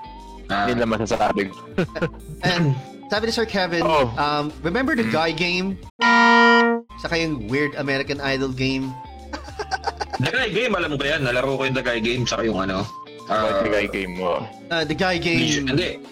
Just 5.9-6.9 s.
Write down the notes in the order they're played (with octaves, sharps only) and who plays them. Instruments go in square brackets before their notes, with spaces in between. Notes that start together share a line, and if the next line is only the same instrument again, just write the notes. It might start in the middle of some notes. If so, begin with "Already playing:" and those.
[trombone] A#3 [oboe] A#4 [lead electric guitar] G5 B5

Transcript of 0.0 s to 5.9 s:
Ah, Hindi lang masasabi. and sabi ni Sir Kevin, Oh. um, remember the guy game?